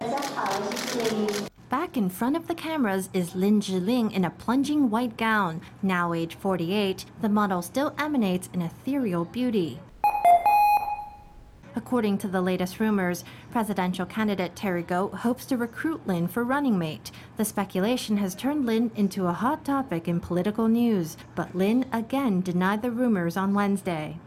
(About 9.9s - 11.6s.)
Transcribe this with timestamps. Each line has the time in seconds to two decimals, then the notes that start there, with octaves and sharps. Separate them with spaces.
10.04 G#5
10.25 F5
10.46 G#5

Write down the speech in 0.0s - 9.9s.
Back in front of the cameras is Lin Zhiling in a plunging white gown. Now age 48, the model still emanates an ethereal beauty.